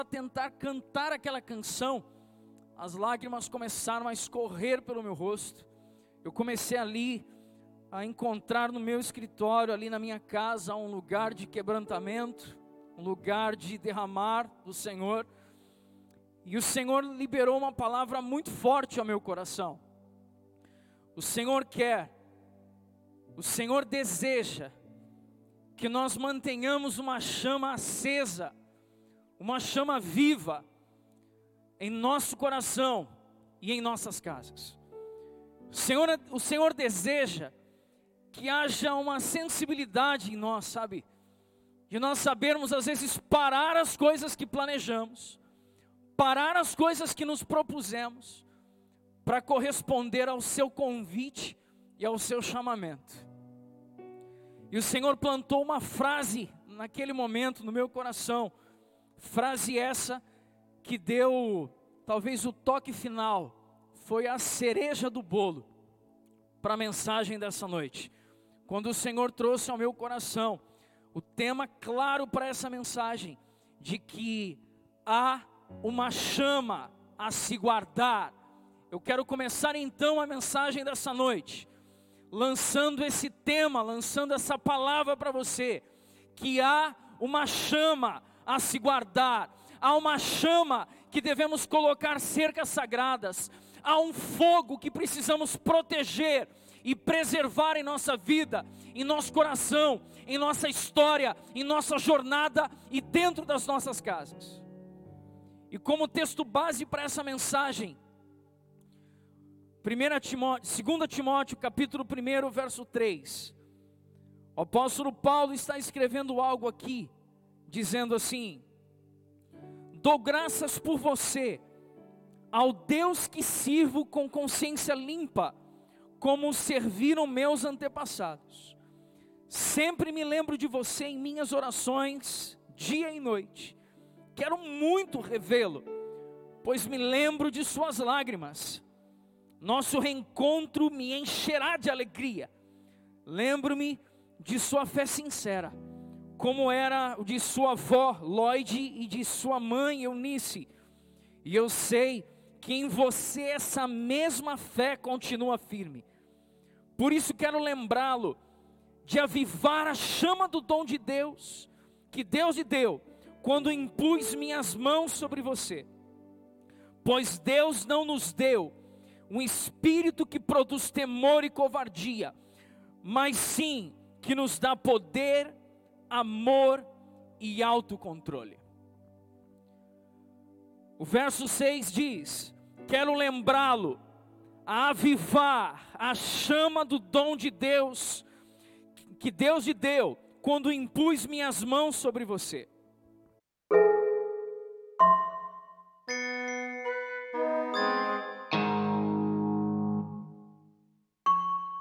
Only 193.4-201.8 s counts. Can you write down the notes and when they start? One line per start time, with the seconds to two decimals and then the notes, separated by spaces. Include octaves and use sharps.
193.71 G#4 A4 B4 E5 G#5
194.99 E5 C6 C#6
196.09 B3 A6 C7 C#7
196.48 C7
196.85 B4
197.34 B3 D#4
197.74 G#3 C4 C6 D#6 G#6 A6
198.53 G#2 D#3
201.26 C#6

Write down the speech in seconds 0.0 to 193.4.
tentar cantar aquela canção, as lágrimas começaram a escorrer pelo meu rosto. Eu comecei ali a encontrar no meu escritório, ali na minha casa, um lugar de quebrantamento, um lugar de derramar do Senhor. E o Senhor liberou uma palavra muito forte ao meu coração. O Senhor quer o Senhor deseja que nós mantenhamos uma chama acesa, uma chama viva em nosso coração e em nossas casas. O Senhor, o Senhor deseja que haja uma sensibilidade em nós, sabe? De nós sabermos às vezes parar as coisas que planejamos, parar as coisas que nos propusemos, para corresponder ao seu convite e ao seu chamamento. E o Senhor plantou uma frase naquele momento no meu coração, frase essa que deu talvez o toque final, foi a cereja do bolo para a mensagem dessa noite. Quando o Senhor trouxe ao meu coração o tema claro para essa mensagem, de que há uma chama a se guardar. Eu quero começar então a mensagem dessa noite, lançando esse tema, lançando essa palavra para você, que há uma chama a se guardar, há uma chama que devemos colocar cercas sagradas, há um fogo que precisamos proteger e preservar em nossa vida, em nosso coração, em nossa história, em nossa jornada e dentro das nossas casas. E como texto base para essa mensagem, 1 Timóteo, 2 Timóteo, capítulo 1, verso 3. O apóstolo Paulo está escrevendo algo aqui, dizendo assim: Dou graças por você, ao Deus que sirvo com consciência limpa, como serviram meus antepassados. Sempre me lembro de você em minhas orações, dia e noite. Quero muito revê-lo, pois me lembro de suas lágrimas. Nosso reencontro me encherá de alegria. Lembro-me de sua fé sincera como era de sua avó Lloyd e de sua mãe Eunice. E eu sei que em você essa mesma fé continua firme. Por isso quero lembrá-lo de avivar a chama do dom de Deus, que Deus lhe deu, quando impus minhas mãos sobre você. Pois Deus não nos deu um espírito que produz temor e covardia, mas sim que nos dá poder, amor e autocontrole. O verso 6 diz: Quero lembrá-lo, a avivar a chama do dom de Deus, que Deus lhe deu, quando impus minhas mãos sobre você.